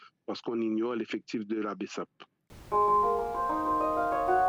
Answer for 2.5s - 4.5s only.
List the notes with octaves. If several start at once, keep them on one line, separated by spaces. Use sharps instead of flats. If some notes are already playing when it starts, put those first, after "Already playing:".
G#3
G#3
A#3
A#3
C5
D#4
C5
D#5
F5
C#5
F#4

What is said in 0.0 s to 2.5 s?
parce qu'on ignore l'effectif de la BESAP.